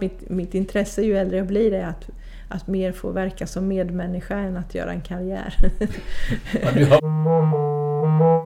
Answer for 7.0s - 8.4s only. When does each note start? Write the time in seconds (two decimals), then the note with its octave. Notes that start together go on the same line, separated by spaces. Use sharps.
7.01 D#3
7.25 E3
7.39 D#3
7.52 D3
8.02 D#3
8.20 E3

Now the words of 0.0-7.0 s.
mitt, mitt intresse ju äldre jag blir är att, att mer få verka som medmänniska än att göra en karriär. Ja, du har